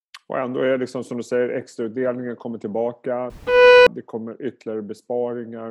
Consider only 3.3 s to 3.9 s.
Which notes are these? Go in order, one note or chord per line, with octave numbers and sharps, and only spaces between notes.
B4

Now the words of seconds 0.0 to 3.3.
Och ändå är det liksom som du säger, extrautdelningen kommer tillbaka.